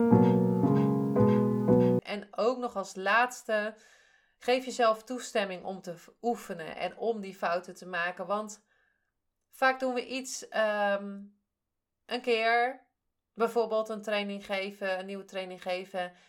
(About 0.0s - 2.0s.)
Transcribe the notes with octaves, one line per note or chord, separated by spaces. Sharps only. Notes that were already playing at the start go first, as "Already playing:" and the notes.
Already playing: A#3
B2 F#3
C#3 G#3
B2 G#3 B3
B2 F#3 B3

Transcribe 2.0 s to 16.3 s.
En ook nog als laatste, geef jezelf toestemming om te oefenen en om die fouten te maken. Want vaak doen we iets um, een keer, bijvoorbeeld een training geven, een nieuwe training geven.